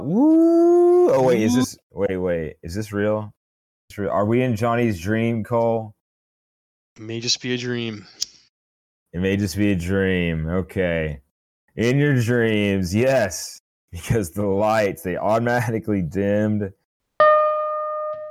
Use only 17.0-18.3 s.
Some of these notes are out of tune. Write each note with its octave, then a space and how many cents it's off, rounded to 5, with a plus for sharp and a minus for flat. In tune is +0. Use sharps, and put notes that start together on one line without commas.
D#5 -35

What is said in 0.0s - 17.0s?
Woo! Oh wait, is this? Wait, wait, is this real? It's real. Are we in Johnny's dream, Cole? It may just be a dream. It may just be a dream. Okay. In your dreams, yes, because the lights they automatically dimmed.